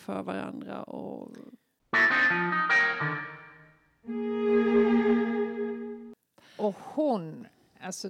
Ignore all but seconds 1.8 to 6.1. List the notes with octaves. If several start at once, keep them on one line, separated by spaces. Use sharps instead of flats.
A#3 E4 F#4 A4
C4 D4 D#4
F3
D#4
A#4 C#5 G5
D3 D#3
A#3 G#4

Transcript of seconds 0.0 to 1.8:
för varandra. Och,